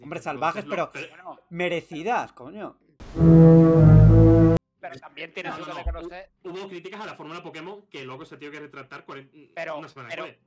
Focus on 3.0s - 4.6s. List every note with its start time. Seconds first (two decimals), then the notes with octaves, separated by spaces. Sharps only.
3.17 D2 C#3 E3
3.78 A1 A2 D#3
4.10 E3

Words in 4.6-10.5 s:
pero también tienes No, no, que reconocer. Hubo críticas a la fórmula Pokémon que luego se tuvo que retratar 40 Pero, una semana pero,